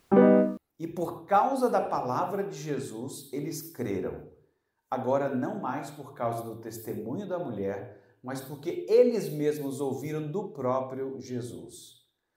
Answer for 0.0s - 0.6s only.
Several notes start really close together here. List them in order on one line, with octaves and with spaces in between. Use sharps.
G3 B3 D#4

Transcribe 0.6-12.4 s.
E por causa da palavra de Jesus, eles creram. agora não mais por causa do testemunho da mulher, mas porque eles mesmos ouviram do próprio Jesus.